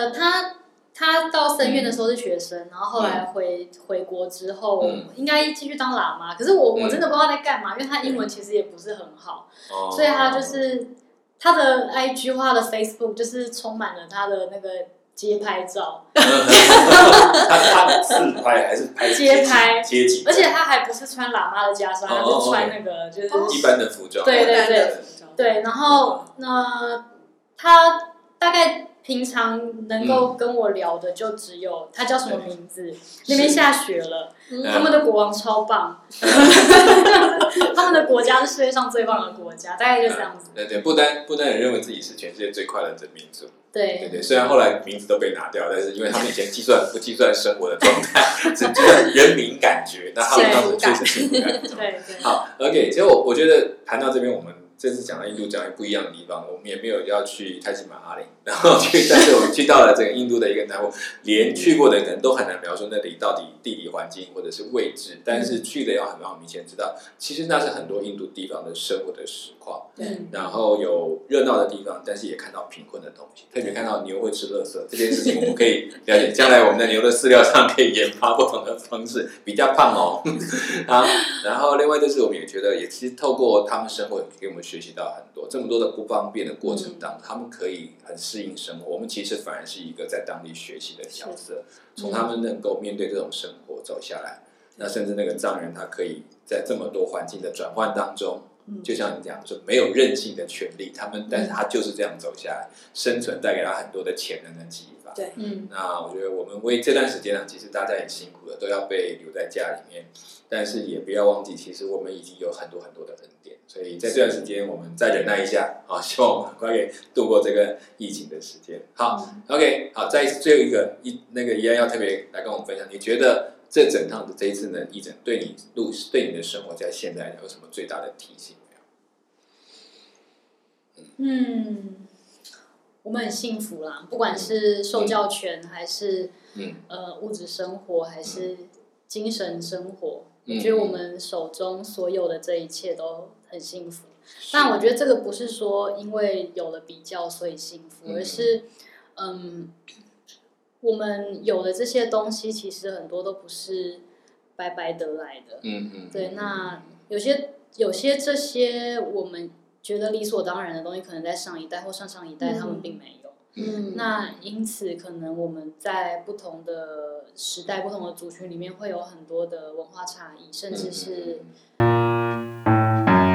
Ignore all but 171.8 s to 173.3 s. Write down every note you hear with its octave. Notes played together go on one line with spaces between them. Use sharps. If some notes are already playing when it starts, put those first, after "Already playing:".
Already playing: A#2
A2
F#2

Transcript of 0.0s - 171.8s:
呃，他他到深院的时候是学生，然后后来回、回国之后，嗯。应该继续当喇嘛。可是我、嗯。我真的不知道他在干嘛，因为他英文其实也不是很好，哦，所以他就是 他的 IG 或他的 Facebook 就是充满了他的那个 街拍照， 他他自拍还是拍街拍。街景，而且他还不是穿喇嘛的袈裟，他哦是穿那个就是、哦一般的服装。对对对。对，然后那他大概平常能够跟我聊的就只有他叫什么名字，那边下雪了，嗯他们的国王超棒，他们的国家是世界上最棒的国家，大概就这样子。对对，不丹不丹也认为自己是全世界最快乐的民族。对。对对，虽然后来名字都被拿掉，但是因为他们以前计算不计算生活的状态，只计算人民感觉，那他们当时确实幸福。对对，好，OK，其实我我觉得谈到这边，我们这次讲到印度这样不一样的地方，我们也没有要去泰姬玛哈陵，然后去，但是我们去到了这个印度的一个南部，连去过的人可能都很难描述那里到底地理环境或者是位置，但是去的要很让我明显知道，其实那是很多印度地方的生活的实况。嗯然后有热闹的地方，但是也看到贫困的东西，特别看到牛会吃垃圾这件事情，我们可以了解。将来我们的牛的饲料上可以研发不同的方式，比较胖哦。啊，然后另外就是我们也觉得，也其实透过他们生活，给我们学习到很多。这么多的不方便的过程当中，他们可以很适应生活。我们其实反而是一个在当地学习的角色，从他们能够面对这种生活走下来。那甚至那个藏人，他可以在这么多环境的转换当中，嗯就像你讲说，没有任性的权利，他们，但是他就是这样走下来，生存带给他很多的潜能的激发。对嗯那我觉得我们为这段时间呢，其实大家也辛苦了，都要被留在家里面，但是也不要忘记，其实我们已经有很多很多的恩典，所以在这段时间我们再忍耐一下好， 希望我们很快可以度过这个疫情的时间。好，OK，好，再最后一个一那个怡安要特别来跟我们分享，你觉得这整趟的这一次呢，义诊对你路对你的生活在现在有什么最大的提醒没 有？嗯，我们很幸福啦，不管是受教权还是嗯呃物质生活，还是精神生活，嗯我觉得我们手中所有的这一切都很幸福。但我觉得这个不是说因为有了比较所以幸福，嗯而是嗯，我们有的这些东西其实很多都不是白白得来的。嗯嗯，对，那有些有些这些我们觉得理所当然的东西，可能在上一代或上上一代他们并没有。嗯那因此，可能我们在不同的时代、不同的族群里面，会有很多的文化差异，甚至是